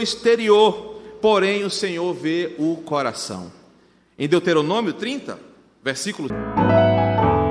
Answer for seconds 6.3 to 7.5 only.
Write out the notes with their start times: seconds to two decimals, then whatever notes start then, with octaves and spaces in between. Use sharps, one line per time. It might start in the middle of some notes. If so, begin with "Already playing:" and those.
Already playing: A1 A2 G#3
6.56 G#2 F#3 B3 A5
6.69 E5
6.77 F#5
6.98 G#5
7.18 E2 D3 A3 A5